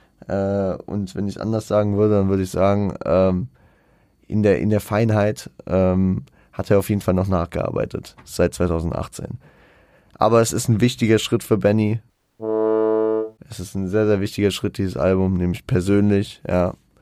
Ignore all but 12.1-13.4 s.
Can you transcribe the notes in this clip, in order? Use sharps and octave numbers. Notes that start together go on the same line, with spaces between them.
A2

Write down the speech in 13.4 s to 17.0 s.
Es ist ein sehr, sehr wichtiger Schritt, dieses Album, nämlich persönlich, ja.